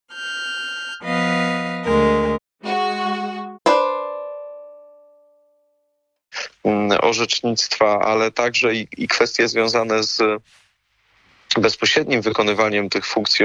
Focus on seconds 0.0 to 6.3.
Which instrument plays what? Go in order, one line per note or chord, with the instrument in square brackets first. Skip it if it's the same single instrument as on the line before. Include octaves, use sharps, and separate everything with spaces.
[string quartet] F6 G6
F3 B3 B4 D#5 F5
D2 G#3 A#4
[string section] G#3 F#4
[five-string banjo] D4 B4 C5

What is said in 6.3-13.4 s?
mm, orzecznictwa, ale także i, i kwestie związane z bezpośrednim wykonywaniem tych funkcji